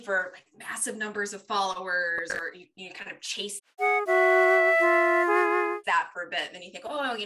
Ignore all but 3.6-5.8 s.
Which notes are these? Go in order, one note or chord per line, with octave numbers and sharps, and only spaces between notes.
G#4 F#5
F#4 E5
F4
G#4